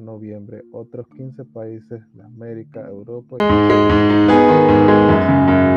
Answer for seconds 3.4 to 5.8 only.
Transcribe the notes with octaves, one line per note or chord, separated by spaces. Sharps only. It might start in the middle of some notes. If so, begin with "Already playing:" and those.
Already playing: G#3
G#2
G#3
G#2
D#4
B3 G#4
D#3
G#2
G#3
F#2
C#3
F#2